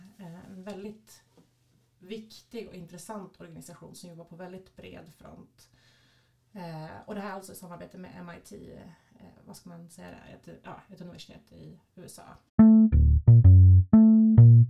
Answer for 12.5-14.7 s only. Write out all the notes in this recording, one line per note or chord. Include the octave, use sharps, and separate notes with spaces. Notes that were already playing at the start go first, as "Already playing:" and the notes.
A3
D1
A#2
F#2
A3
A#2